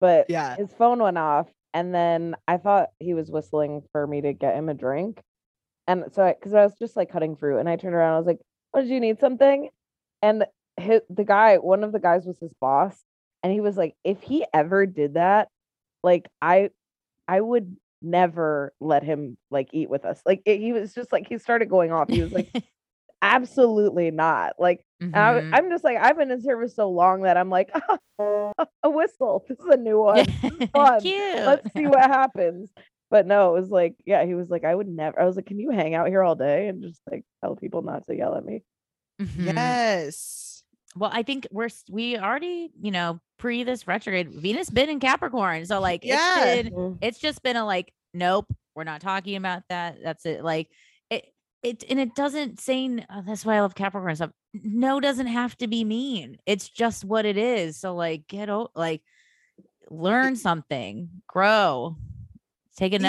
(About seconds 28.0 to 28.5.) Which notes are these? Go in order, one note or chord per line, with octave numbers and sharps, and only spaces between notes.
G#3